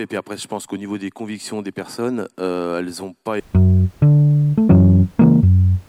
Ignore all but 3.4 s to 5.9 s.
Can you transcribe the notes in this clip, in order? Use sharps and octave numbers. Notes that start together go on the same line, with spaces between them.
F#2
D3
A3
F#2 E3 F#3 C#4
C#3 E3 G#3 A#3
F#2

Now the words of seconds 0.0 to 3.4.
Et puis après, je pense qu'au niveau des convictions des personnes, euh, elles n'ont pas